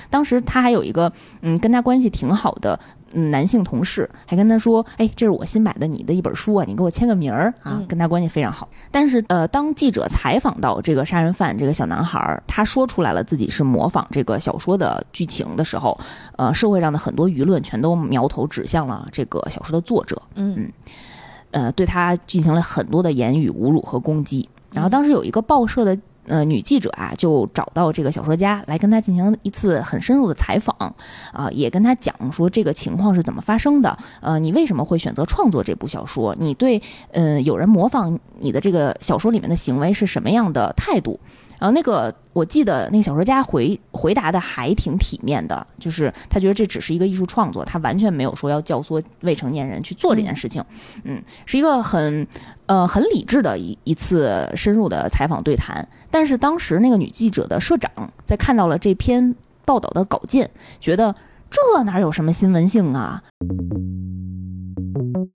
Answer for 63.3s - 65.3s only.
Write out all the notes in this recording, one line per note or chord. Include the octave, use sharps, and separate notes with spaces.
F2
F#2
F2
G#2
F#2
F#2
C#3
B2
F#3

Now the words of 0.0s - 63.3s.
当时他还有一个嗯，跟他关系挺好的嗯男性同事，还跟他说：“哎，这是我新买的你的一本书啊，你给我签个名儿啊。”跟他关系非常好。但是呃，当记者采访到这个杀人犯这个小男孩，他说出来了自己是模仿这个小说的剧情的时候，呃，社会上的很多舆论全都苗头指向了这个小说的作者。嗯。呃，对他进行了很多的言语侮辱和攻击。然后当时有一个报社的呃女记者啊，就找到这个小说家来跟他进行一次很深入的采访，啊，也跟他讲说这个情况是怎么发生的。呃，你为什么会选择创作这部小说？你对呃有人模仿你的这个小说里面的行为是什么样的态度？然后那个，我记得那个小说家回回答的还挺体面的，就是他觉得这只是一个艺术创作，他完全没有说要教唆未成年人去做这件事情。嗯，是一个很呃很理智的一一次深入的采访对谈。但是当时那个女记者的社长在看到了这篇报道的稿件，觉得。这哪有什么新闻性啊？